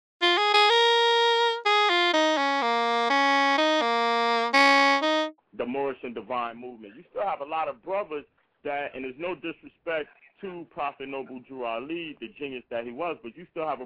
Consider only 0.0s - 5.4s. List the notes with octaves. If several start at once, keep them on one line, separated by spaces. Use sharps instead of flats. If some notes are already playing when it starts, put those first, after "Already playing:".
F4
G#4
G#4
A#4
G#4
F4
D#4
C#4
A#3
C#4
D#4
A#3
C#4
D#4